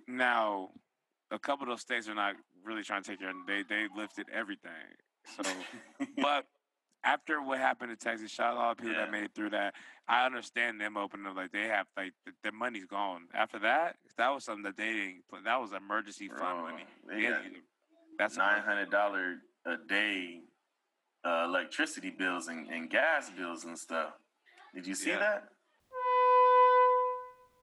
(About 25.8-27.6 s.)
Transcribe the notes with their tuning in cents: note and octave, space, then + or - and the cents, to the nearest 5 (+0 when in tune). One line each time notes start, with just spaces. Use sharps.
B4 +25